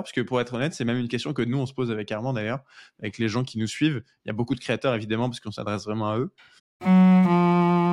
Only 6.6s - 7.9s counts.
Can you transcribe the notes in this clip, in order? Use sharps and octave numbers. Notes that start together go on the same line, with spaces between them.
F#3
F3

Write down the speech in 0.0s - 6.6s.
Parce que pour être honnête, c'est même une question que nous on se pose avec Armand d'ailleurs, avec les gens qui nous suivent. Il y a beaucoup de créateurs évidemment parce qu'on s'adresse vraiment à eux.